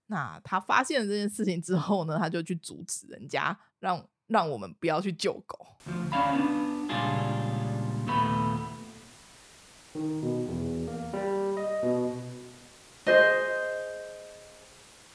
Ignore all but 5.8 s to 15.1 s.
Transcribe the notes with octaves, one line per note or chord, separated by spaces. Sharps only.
D2 F3
C#4 D5 F5 B5
B3 D4
C#2 A#2 G3 D4 F4 G#4
D#2 A#2 A3 B3 B5
D#3
B2
E2
A#3
G3
D#5
B2
G#4 C5 D#5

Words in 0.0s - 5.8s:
那他发现了这件事情之后呢，他就去阻止人家，让让我们不要去救狗。